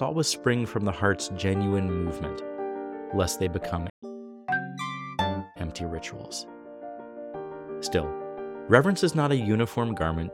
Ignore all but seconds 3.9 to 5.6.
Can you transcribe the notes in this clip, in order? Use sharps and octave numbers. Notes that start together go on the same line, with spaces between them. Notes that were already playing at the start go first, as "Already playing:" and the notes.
A#3 G4 D5
C#3 F#3 C4 F#5 G6
C6 D6 B6
F#2 G3 D4 A#4 F5 A5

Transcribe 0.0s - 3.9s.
always spring from the heart's genuine movement, lest they become